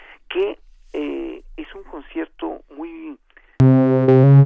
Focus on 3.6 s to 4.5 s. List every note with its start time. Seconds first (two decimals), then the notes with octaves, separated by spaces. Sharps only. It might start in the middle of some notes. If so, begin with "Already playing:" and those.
Already playing: C3
4.08 C3
4.23 C#3